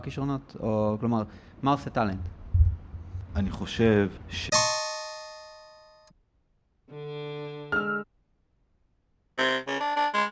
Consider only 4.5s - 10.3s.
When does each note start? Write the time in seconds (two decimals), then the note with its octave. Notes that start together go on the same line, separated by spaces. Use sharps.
4.52 D#5 A5 C6 C#6
6.90 D3 D4
7.72 G#3 E6 F6
9.38 C3
9.67 C#3
9.80 D4
9.96 D4
10.14 G#3